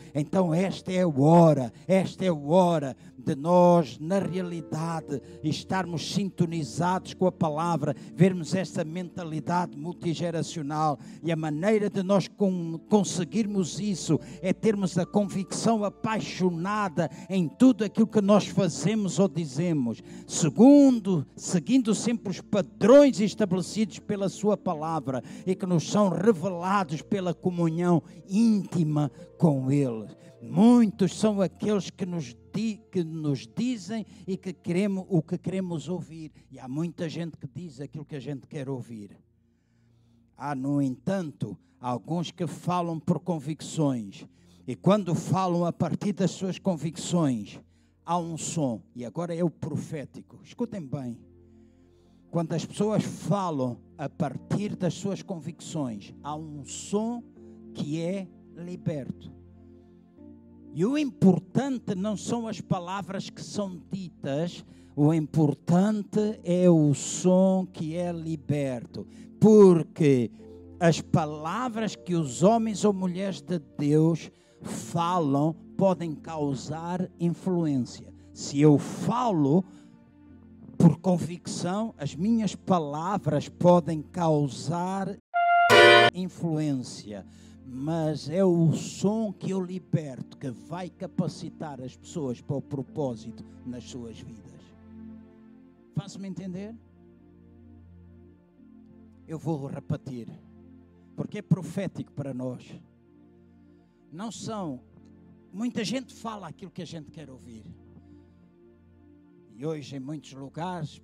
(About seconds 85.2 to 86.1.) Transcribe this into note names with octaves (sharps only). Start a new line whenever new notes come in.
F5
A#2 G#3 F4 B4 D5